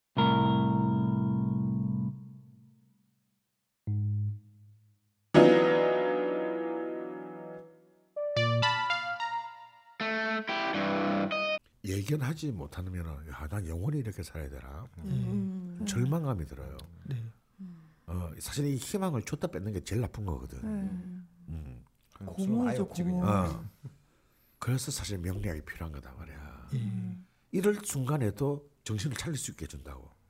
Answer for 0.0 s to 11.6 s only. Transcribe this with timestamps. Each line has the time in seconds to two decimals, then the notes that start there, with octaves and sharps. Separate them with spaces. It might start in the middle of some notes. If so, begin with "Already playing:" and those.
0.17 C2 A2 A#4
3.87 G#2
5.34 E3 F#3 B3 D4 D#4 F4
8.16 D5
8.36 A#2 D5
8.62 A5 B5 F6
8.90 F5
9.20 A#5
10.01 A3
10.49 E4 G4
10.74 G2 E3
11.32 D#5